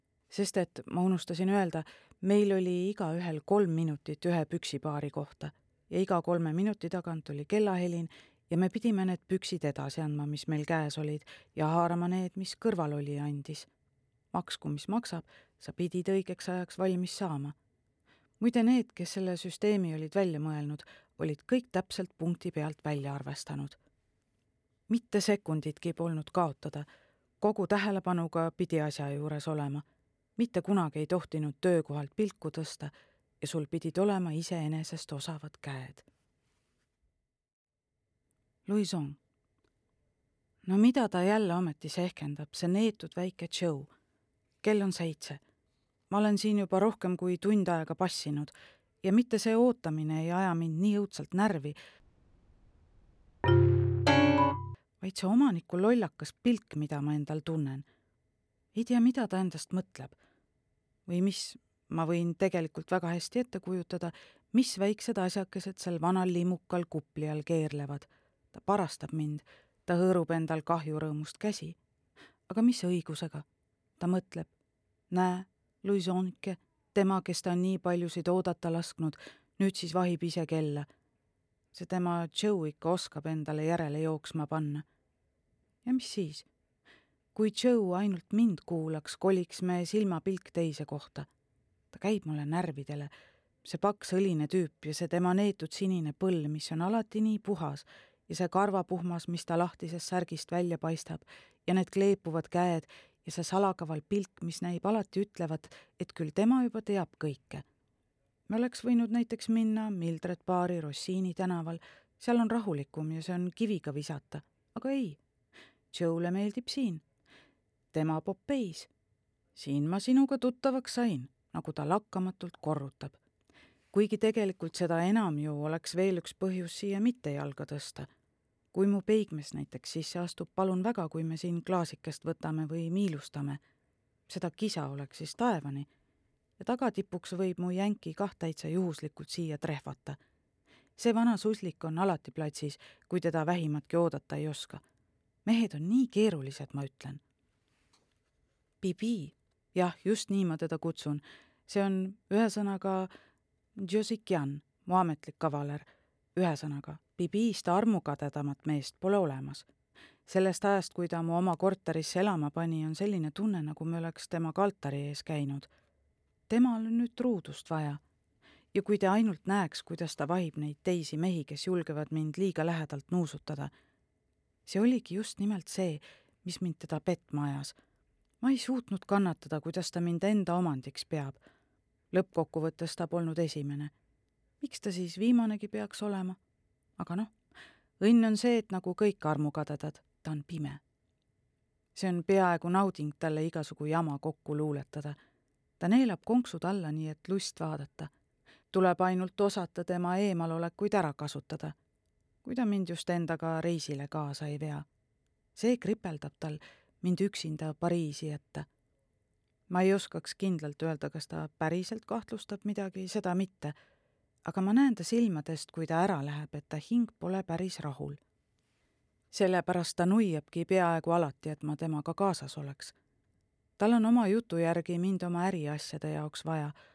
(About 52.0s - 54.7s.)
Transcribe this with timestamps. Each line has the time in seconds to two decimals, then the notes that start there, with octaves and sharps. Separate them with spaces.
53.44 G2 C3 F4
54.07 C#3 C#4 D4
54.38 B5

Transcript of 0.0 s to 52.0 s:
sest et ma unustasin öelda, meil oli igaühel kolm minutit ühe püksipaari kohta ja iga kolme minuti tagant oli kellahelin ja me pidime need püksid edasi andma, mis meil käes olid, ja haarama need, mis kõrvalolija andis. maksku, mis maksab, sa pidid õigeks ajaks valmis saama. muide, need, kes selle süsteemi olid välja mõelnud, olid kõik täpselt punkti pealt välja arvestanud. mitte sekunditki polnud kaotada, kogu tähelepanuga pidi asja juures olema. mitte kunagi ei tohtinud töökohalt pilku tõsta ja sul pidid olema iseenesest osavad käed Louison. no mida ta jälle ometi sehkendab, see neetud väike Joe. kell on seitse. ma olen siin juba rohkem kui tund aega passinud ja mitte see ootamine ei aja mind nii õudselt närvi,